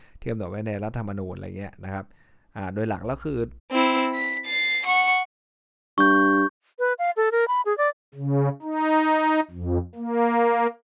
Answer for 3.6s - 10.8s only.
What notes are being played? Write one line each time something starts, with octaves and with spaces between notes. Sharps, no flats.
C4 E4
B6
A6 C7
F#5 C#6
G2 C#6 G6
B4
F5
A4
A#4
B5
G#4
D5
C#3
D#4
F2
A#3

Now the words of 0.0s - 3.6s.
ที่กำหนดไว้ในรัฐธรรมนูญอะไรเงี้ยนะครับอ่าโดยหลักแล้วคือ